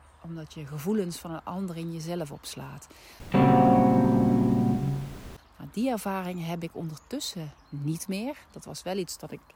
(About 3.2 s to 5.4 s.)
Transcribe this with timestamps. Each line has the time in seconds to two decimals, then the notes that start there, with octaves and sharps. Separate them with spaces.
3.34 A#2 C#3 F#3 G3 C4 F#4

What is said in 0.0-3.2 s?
omdat je gevoelens van een ander in jezelf opslaat.